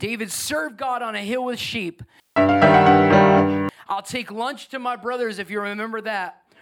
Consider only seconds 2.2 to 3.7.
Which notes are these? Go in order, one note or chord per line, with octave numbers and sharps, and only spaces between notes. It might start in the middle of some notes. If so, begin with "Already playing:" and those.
G2 E5
F5
D#3 G3 E5
F#5
G2 F#5
D#3 G3
G2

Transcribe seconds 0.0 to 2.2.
David served God on a hill with sheep.